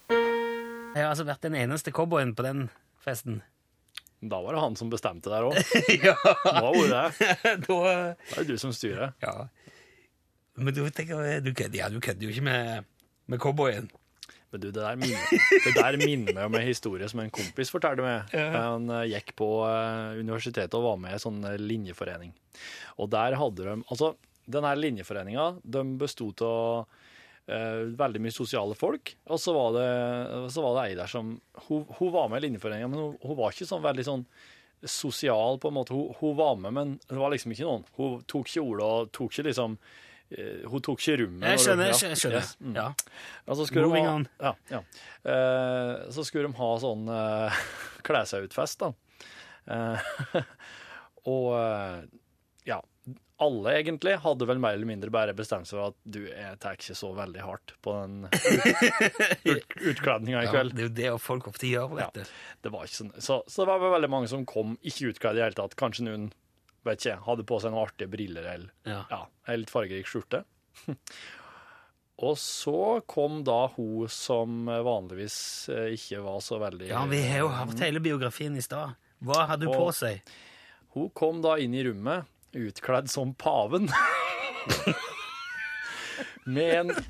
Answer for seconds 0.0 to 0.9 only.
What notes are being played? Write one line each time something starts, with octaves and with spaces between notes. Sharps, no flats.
A#3 A#4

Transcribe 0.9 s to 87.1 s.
har altså vært den eneste cowboyen på den festen. Da var det han som bestemte der òg. ja, Hva var det? da Det er du som styrer. Ja. Men du tenker, du kødder, ja, jo ikke med, med cowboyen. Men du, det der minner, det minner meg om en historie som en kompis fortalte meg. Han eh, gikk på eh, universitetet og var med i en sånn eh, linjeforening. Og der hadde de Altså, denne linjeforeninga de bestod av uh, veldig mye sosiale folk. Og så var det, så var det ei der som hun, hun var med i linjeforeninga, men hun, hun var ikke sånn veldig sånn sosial, på en måte. Hun, hun var med, men det var liksom ikke noen. Hun tok ikke ordet og tok ikke liksom eh, Hun tok ikke rommet. Jeg skjønner. jeg skjønner. Ja. mm. Ja. Så skulle, Moving ha, on. ja, ja. Uh, så skulle de ha sånn uh, kle seg ut-fest, da. Uh, og alle egentlig hadde vel mer eller mindre bare bestemt seg for at du, jeg tar ikke så veldig hardt på den ut, ut, utkledninga i Ja, kveld. det er jo det folk ofte gjør. Ja. vet du. Det var ikke sånn. Så, så det var vel veldig mange som kom ikke utkledd i det hele tatt. Kanskje noen vet ikke, hadde på seg noen artige briller eller Ja. ja, en litt fargerik skjorte. Og så kom da hun som vanligvis eh, ikke var så veldig Ja, vi har jo hatt hele biografien i stad. Hva hadde hun på seg? Hun kom da inn i rommet utkledd som paven. Med en